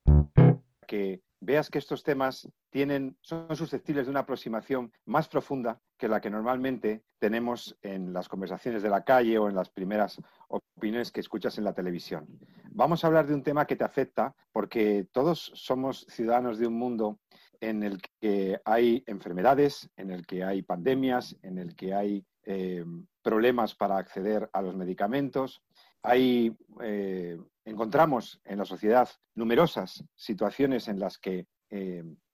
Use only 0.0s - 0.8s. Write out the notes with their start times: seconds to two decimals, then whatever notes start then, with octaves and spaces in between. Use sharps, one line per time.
0.08 D2
0.38 C3 E3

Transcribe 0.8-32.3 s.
que veas que estos temas tienen, son susceptibles de una aproximación más profunda que la que normalmente tenemos en las conversaciones de la calle o en las primeras opiniones que escuchas en la televisión. Vamos a hablar de un tema que te afecta porque todos somos ciudadanos de un mundo en el que hay enfermedades, en el que hay pandemias, en el que hay eh, problemas para acceder a los medicamentos, hay, eh, encontramos en la sociedad numerosas situaciones en las que, eh,